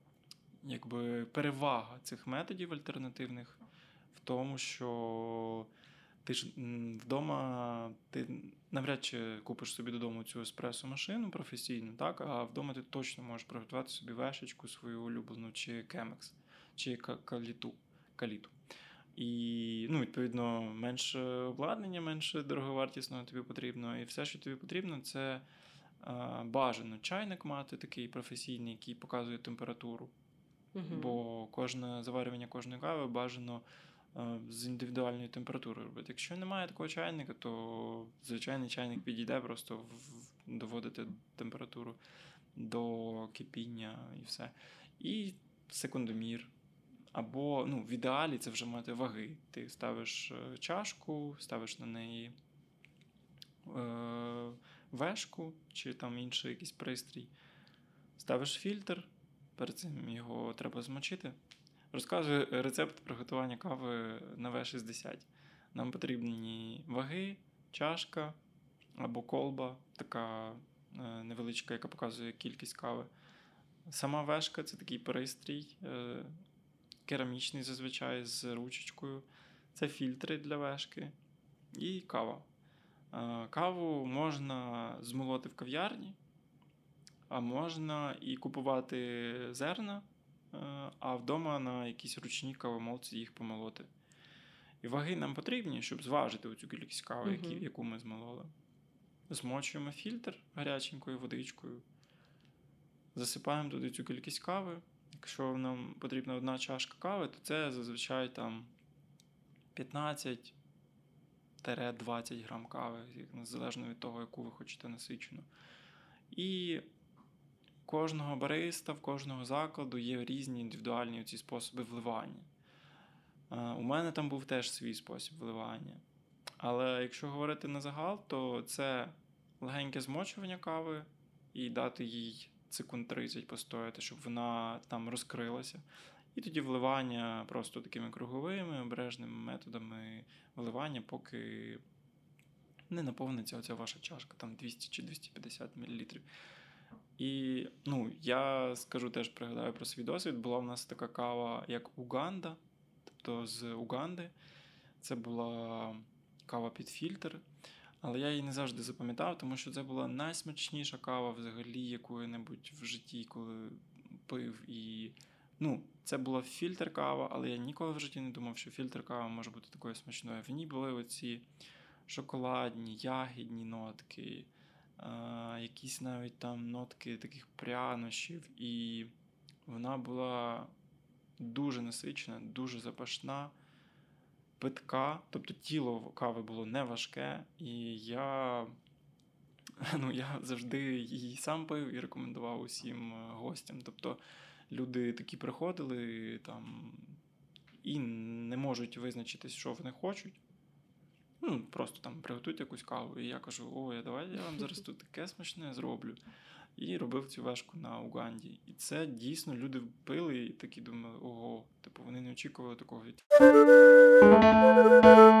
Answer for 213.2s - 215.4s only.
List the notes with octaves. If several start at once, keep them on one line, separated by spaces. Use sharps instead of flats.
D5
D4 C5
A4
B4
G#3
A3
A3
A3
C5
B4
A4
B4
A3 B4
A4